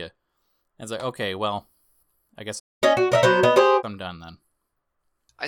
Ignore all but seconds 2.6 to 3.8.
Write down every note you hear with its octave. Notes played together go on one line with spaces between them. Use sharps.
C#4 D#5
F#4
A#4 D#5 E5
F#3 B3 C5
B3 D#5
G4 G#4 C5